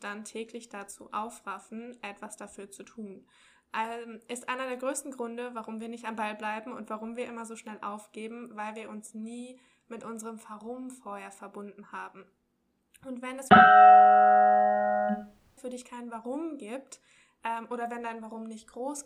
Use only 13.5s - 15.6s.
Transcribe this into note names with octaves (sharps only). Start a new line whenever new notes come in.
G#3 F#5 E6 F#6 G6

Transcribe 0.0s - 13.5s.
dann täglich dazu aufraffen, etwas dafür zu tun? Ähm, ist einer der größten Gründe, warum wir nicht am Ball bleiben und warum wir immer so schnell aufgeben, weil wir uns nie mit unserem Warum vorher verbunden haben. Und wenn es